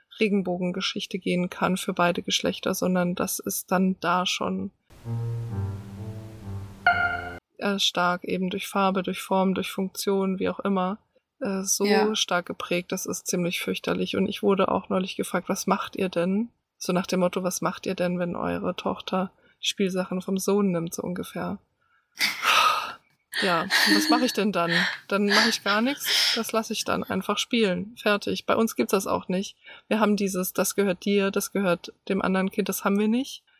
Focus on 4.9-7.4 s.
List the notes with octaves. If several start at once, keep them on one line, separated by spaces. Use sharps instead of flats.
A#2
G2
A2
G2
F2 F5 F6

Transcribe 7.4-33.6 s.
äh, stark eben durch Farbe, durch Form, durch Funktion, wie auch immer äh, so ja. stark geprägt, das ist ziemlich fürchterlich. Und ich wurde auch neulich gefragt, was macht ihr denn? So nach dem Motto, was macht ihr denn, wenn eure Tochter Spielsachen vom Sohn nimmt, so ungefähr? Ja, was mache ich denn dann? Dann mache ich gar nichts, das lasse ich dann einfach spielen. Fertig. Bei uns gibt's das auch nicht. Wir haben dieses, das gehört dir, das gehört dem anderen Kind, das haben wir nicht.